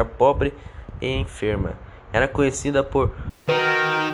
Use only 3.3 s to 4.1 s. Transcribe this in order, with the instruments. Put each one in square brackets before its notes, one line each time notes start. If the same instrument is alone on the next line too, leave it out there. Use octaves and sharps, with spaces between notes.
[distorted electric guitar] D#3 [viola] F#4 G5 [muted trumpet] A#4 [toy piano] B4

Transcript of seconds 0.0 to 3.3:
pobre e enferma. Era conhecida por